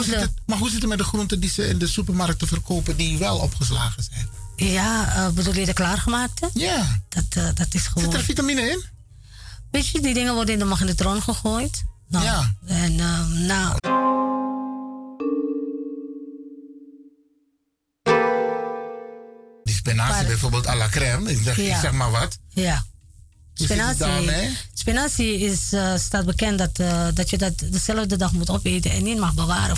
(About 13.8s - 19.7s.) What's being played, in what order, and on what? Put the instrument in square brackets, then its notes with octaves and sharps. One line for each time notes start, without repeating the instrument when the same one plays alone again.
[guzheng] G#3 C4 C#4 F4 G4
[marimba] C#4 D4 A4 A#4
[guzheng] A#3 G4 A4 B4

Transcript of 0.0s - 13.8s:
zit het, maar hoe zit het met de groenten die ze in de supermarkten verkopen die wel opgeslagen zijn? Ja, eh, bedoel je de klaargemaakte? Ja. Dat, eh, dat is gewoon... Zit er vitamine in? Weet je, die dingen worden in de magnetron gegooid. Nou, Ja. En ehm nou... Oh,